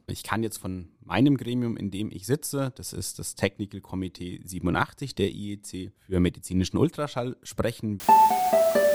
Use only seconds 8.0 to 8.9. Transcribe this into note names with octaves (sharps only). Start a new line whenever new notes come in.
A5
F#5
E5
D5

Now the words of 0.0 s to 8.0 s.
Ich kann jetzt von meinem Gremium, in dem ich sitze, das ist das Technical Committee 87 der IEC für medizinischen Ultraschall sprechen.